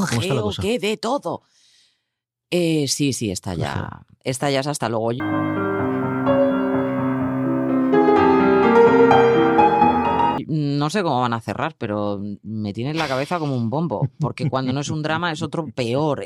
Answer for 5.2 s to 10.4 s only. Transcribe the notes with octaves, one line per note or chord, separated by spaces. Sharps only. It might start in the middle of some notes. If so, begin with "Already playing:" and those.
Already playing: G#1 G#2 C5
G#1
G3
C2
C3
C2 C#5
G3
C2
C3
C2
E3
C4
E3 G#4
G#4
F2 G4
G3
A#3 G4
A#4
C3 A#4
A#4
C2 G5
E3
F1 G#5
E2 G#5
F1 A#5
A#5